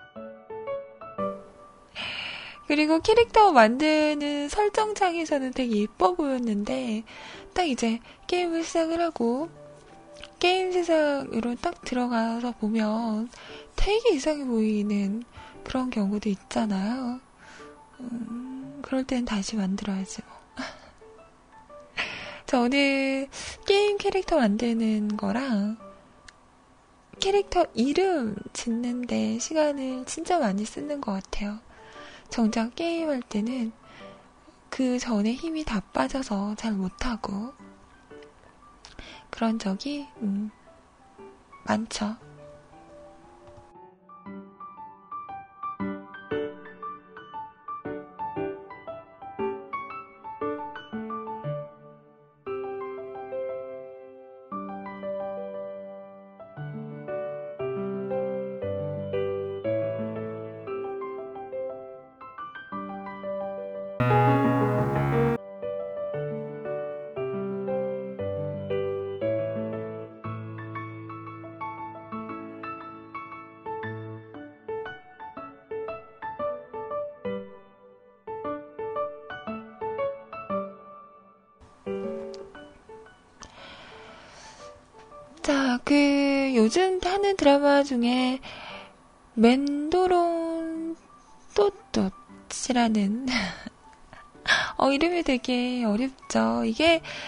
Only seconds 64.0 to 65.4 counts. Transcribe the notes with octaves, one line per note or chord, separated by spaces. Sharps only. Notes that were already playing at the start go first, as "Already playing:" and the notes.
Already playing: B2
G#4
C#4
B2
G#3
C#2
C#2
A#3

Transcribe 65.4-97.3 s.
하는 드라마 중에 맨도롱 또또이라는 어 이름이 되게 어렵죠. 이게